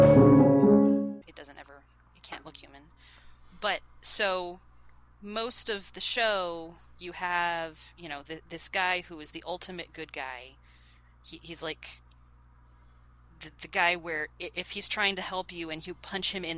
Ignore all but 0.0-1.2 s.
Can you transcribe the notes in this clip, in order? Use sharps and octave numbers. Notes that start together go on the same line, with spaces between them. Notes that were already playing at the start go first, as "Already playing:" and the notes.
Already playing: D2 C#5
C#3
C#4
G#3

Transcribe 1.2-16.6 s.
It doesn't ever. It can't look human. But so most of the show, you have you know th- this guy who is the ultimate good guy. He, he's like the, the guy where if he's trying to help you and you punch him in